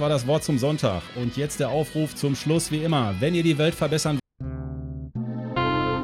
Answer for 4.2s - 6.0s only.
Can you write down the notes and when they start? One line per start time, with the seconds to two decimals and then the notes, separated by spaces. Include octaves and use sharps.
4.40 D2 C3
5.15 B2 A3 A#3 C4 D#4 A4
5.56 E1 G2 C3 F4